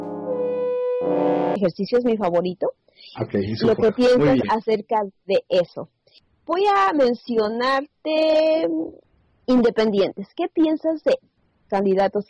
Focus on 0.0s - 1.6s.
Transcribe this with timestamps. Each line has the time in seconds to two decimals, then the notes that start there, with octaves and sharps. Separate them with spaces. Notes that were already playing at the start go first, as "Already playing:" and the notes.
Already playing: G#2 F3 G#3 D4
0.26 B4
1.02 F2 D3 F#3 D4